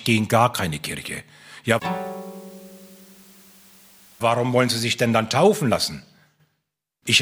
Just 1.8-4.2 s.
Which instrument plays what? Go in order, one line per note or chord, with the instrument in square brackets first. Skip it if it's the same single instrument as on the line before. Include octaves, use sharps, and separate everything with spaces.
[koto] F#3 G3 A4 C#5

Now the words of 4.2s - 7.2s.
warum wollen Sie sich denn dann taufen lassen? Ich